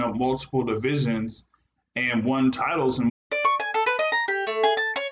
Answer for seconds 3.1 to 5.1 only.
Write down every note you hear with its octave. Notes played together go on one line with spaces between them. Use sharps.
D5
C#6
G#5
A4
B4
D#5
A#5
G4
A3
G#4
A5
C#5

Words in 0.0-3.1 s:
up multiple divisions and won titles in